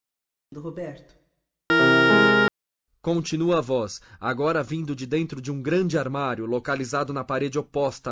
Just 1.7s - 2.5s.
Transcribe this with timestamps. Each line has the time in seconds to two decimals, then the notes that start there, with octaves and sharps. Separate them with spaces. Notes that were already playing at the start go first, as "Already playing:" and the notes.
Already playing: E3 A#4
1.79 C3
2.10 G#3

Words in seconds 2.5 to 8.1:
Continua a voz, agora vindo de dentro de um grande armário localizado na parede oposta